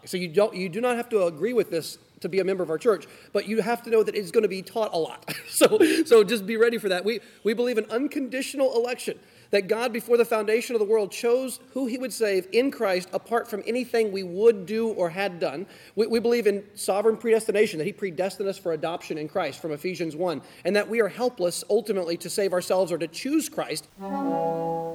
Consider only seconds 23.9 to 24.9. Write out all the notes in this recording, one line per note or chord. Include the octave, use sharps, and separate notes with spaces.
G3
C#4
E3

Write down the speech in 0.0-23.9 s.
So you, don't, you do not have to agree with this to be a member of our church, but you have to know that it's going to be taught a lot. so, so just be ready for that. We, we believe in unconditional election that God, before the foundation of the world, chose who he would save in Christ apart from anything we would do or had done. We, we, believe in sovereign predestination, that he predestined us for adoption in Christ from Ephesians 1, and that we are helpless ultimately to save ourselves or to choose Christ